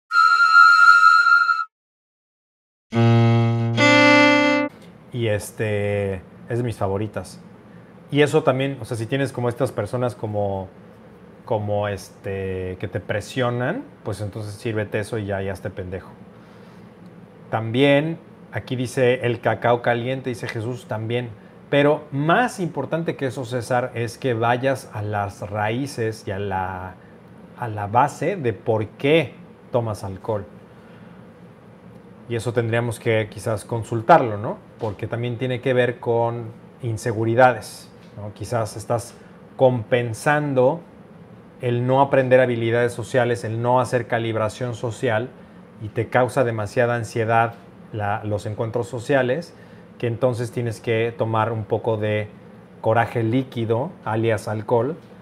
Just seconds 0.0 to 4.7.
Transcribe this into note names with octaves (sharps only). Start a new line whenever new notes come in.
E6 F6
A#2
C4 D4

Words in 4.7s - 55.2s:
Y este es de mis favoritas. Y eso también, o sea, si tienes como estas personas como como este que te presionan, pues entonces sírvete eso y ya ya esté pendejo. También Aquí dice el cacao caliente, dice Jesús también. Pero más importante que eso, César, es que vayas a las raíces y a la, a la base de por qué tomas alcohol. Y eso tendríamos que quizás consultarlo, ¿no? Porque también tiene que ver con inseguridades. Quizás estás compensando el no aprender habilidades sociales, el no hacer calibración social y te causa demasiada ansiedad los encuentros sociales, que entonces tienes que tomar un poco de coraje líquido, alias alcohol,